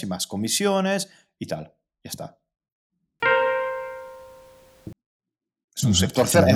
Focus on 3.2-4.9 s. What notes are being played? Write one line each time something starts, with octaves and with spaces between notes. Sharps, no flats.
A#4 C5